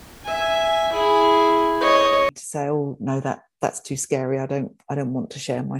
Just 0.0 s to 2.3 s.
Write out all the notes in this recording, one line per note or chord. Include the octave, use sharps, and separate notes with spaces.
E5 G#5
E4 G#4
C#5 D#5